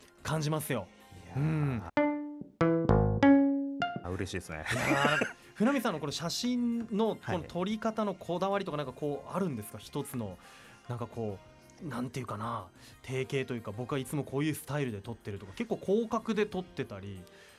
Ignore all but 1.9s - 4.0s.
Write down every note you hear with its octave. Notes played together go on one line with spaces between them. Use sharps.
D4
E3
G#1
C#4
F5